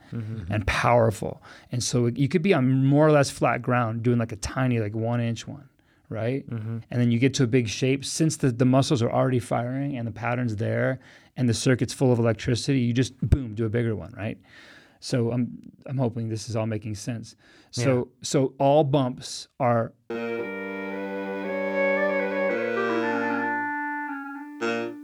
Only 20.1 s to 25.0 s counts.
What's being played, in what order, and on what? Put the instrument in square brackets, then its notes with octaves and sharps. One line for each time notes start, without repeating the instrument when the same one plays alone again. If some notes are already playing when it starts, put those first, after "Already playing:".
Already playing: [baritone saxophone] A#2
[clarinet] A#4
[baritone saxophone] G2 [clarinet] A#4
[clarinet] B4
[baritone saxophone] G2 [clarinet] C#5
[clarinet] C#5
D5
C#5
B4
C#5
[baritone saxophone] A#2 [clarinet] B4
[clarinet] C#5
B4
G4
E4
D4
C#4
D4
C#4
D4
C#4
C#4
D4
[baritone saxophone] A#2